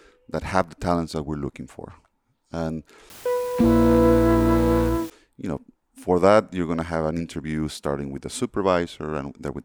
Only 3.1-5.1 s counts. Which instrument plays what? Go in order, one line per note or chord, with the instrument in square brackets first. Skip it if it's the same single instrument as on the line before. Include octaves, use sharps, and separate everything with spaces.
[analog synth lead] B4
[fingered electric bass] A#1 A#3 [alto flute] E4